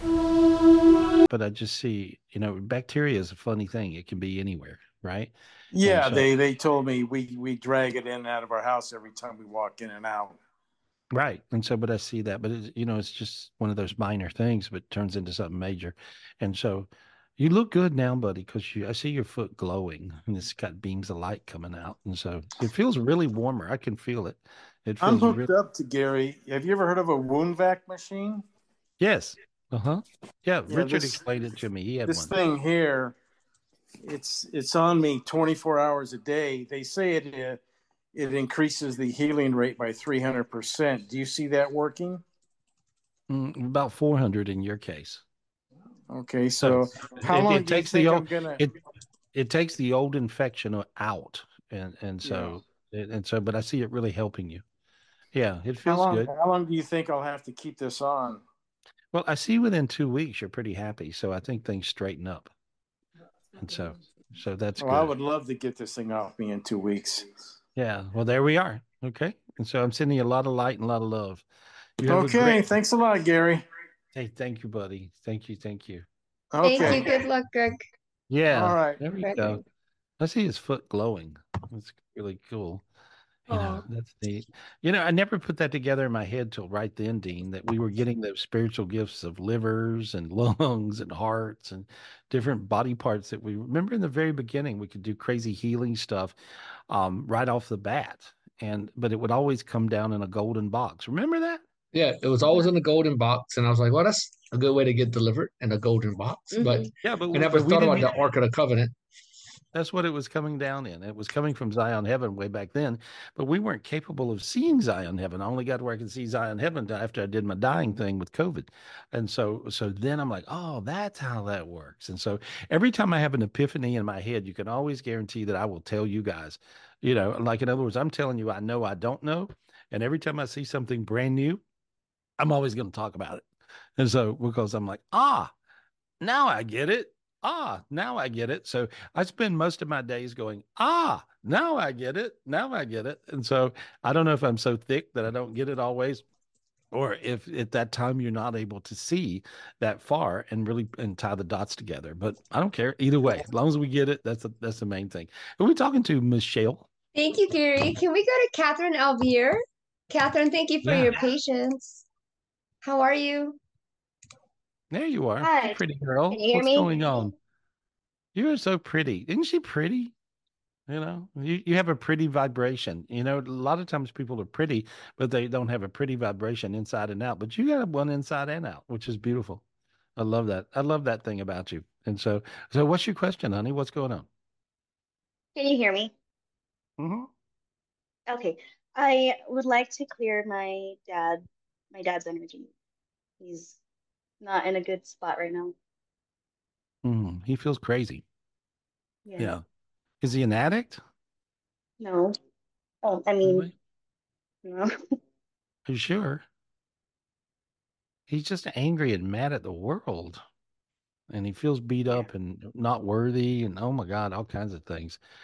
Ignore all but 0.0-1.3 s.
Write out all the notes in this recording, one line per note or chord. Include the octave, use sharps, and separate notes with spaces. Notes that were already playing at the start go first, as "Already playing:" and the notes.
Already playing: E4
F#4